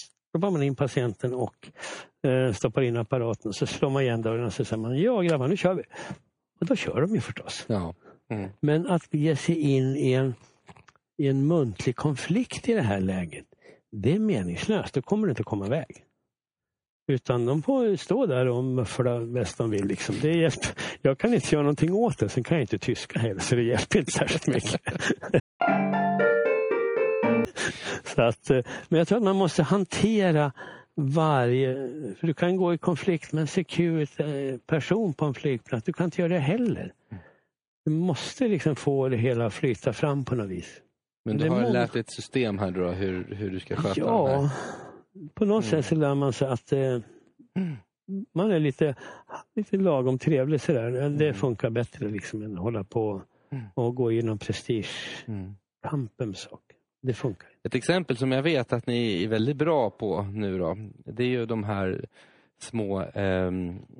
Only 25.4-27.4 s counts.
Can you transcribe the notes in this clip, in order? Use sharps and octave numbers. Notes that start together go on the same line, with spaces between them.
F5
D3 G3 D4 E5 G5
F5 A5
A#4 D5
A4 C5
G4 A#4
A4 C5
A#2 A3 D4 A#4 D5